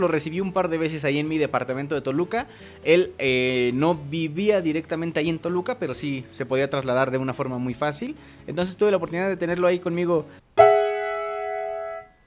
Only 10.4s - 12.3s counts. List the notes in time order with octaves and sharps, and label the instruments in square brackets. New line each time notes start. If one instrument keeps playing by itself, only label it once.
[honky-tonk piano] G#4 E5 F#5